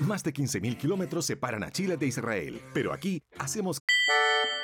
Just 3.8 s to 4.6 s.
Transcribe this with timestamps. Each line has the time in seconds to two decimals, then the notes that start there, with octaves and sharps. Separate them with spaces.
3.89 B6 G7
4.09 A4 D5 F#5